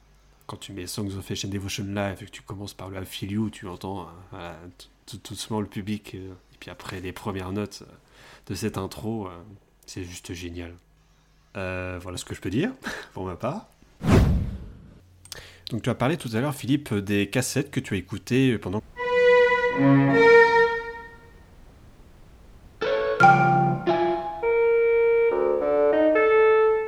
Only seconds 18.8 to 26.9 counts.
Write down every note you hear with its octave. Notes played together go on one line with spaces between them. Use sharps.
B4
C#3
A#4
A4 B4 C#5
C#3 F3 G3 G5 F6
F4 E5 G#5
A#4
D2
D3
D#4
A4